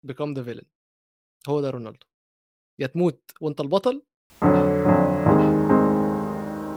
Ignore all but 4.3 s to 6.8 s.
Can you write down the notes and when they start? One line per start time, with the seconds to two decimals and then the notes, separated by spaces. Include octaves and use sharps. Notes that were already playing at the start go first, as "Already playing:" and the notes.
4.42 F2 D3 F#3
4.85 F2 D3 F#3
5.26 D#2 D#3 G#3 C4
5.69 D#3 G#3 C4